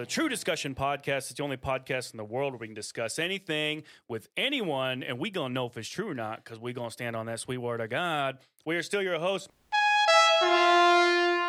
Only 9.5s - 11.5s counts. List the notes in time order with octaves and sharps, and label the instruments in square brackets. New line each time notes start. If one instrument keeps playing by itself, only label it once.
[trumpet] G#5
E5
F4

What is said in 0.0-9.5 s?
the True Discussion Podcast. It's the only podcast in the world where we can discuss anything with anyone, and we gonna know if it's true or not, because we gonna stand on that sweet word of God. We are still your hosts.